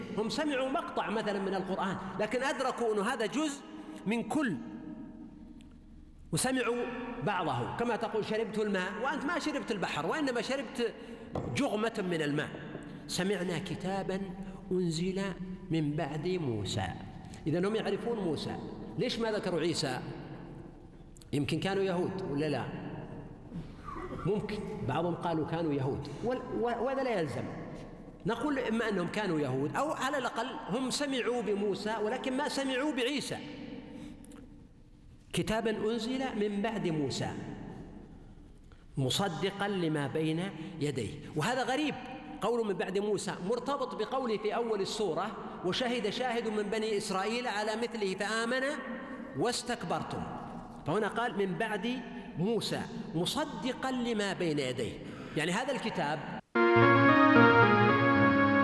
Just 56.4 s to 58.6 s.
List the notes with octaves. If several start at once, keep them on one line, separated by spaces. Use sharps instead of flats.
A#3 F4
A#2
C#4 C#5
C#4
D#4 D#5
C#4
A#2 A#3 A#4
A#2
G#3 G#4
A#2
C#4 C#5
A#2
G#2
G#2